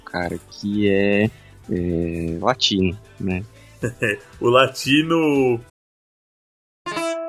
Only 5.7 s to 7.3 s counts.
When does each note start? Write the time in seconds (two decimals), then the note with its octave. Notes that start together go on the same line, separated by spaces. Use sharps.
6.86 F4
6.91 G#3
6.96 E4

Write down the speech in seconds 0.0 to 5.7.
cara, que é, é latino, né? O latino